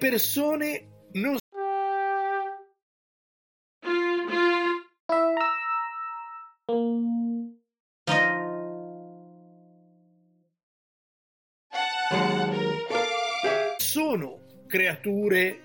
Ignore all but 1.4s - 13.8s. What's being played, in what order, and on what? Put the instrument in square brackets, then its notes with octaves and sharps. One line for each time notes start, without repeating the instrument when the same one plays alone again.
[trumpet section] G4
[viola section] F4
F4
[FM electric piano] E4 E5
A#5 E6
A#3
[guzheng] F3 D#4 F4 D#5
[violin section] F#5 A5
[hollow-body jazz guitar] D#2 F#3 G#3
[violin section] A#4
[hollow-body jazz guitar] A4 A#4 [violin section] F5 D6
[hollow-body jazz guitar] G4 G#4 E5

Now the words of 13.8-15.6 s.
sono creature